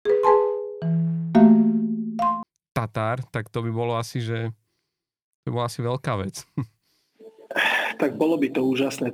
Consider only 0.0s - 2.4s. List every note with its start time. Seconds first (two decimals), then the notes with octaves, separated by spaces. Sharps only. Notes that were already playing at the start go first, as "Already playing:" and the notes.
0.05 G#4 B4
0.23 G#4 B4 G#5 A5 C6
0.82 E3
1.35 A3 A#3 F#4 G4 E5 F5
2.19 F5 C6